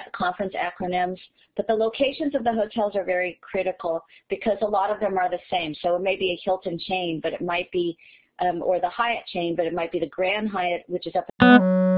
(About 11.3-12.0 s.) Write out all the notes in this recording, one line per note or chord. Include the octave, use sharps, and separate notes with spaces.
F#3 B3
G#3
F#3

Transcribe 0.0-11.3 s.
conference acronyms, but the locations of the hotels are very critical because a lot of them are the same. So it may be a Hilton chain, but it might be, um, or the Hyatt chain, but it might be the Grand Hyatt, which is up